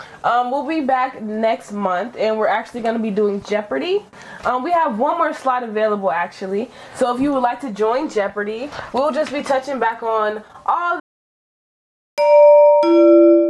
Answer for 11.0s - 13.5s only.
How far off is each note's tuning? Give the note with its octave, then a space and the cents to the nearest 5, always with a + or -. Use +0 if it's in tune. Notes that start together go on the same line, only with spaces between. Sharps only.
D5 +0 A#5 +0
E4 +40 D5 +0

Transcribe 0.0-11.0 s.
Um, we'll be back next month, and we're actually going to be doing Jeopardy. Um, we have one more slot available, actually. So if you would like to join Jeopardy, we'll just be touching back on all